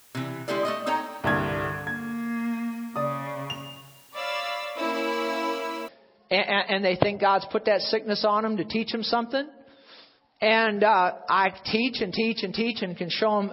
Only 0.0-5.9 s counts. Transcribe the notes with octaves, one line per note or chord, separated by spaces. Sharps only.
C3 E3
D3 G#3 E4 G4 A4 D5
A3 D5 D#5
D#4 A4 C#5 D#5 G5 A#5
C2 G2 D3 G#6
A#3 G#6
C#3 D5 D#6
F7
C#5 D5 F5 B5 E6
A#3 C#4 E4 B5 E6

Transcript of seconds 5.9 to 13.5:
And, and they think God's put that sickness on them to teach them something. And uh, I teach and teach and teach and can show them.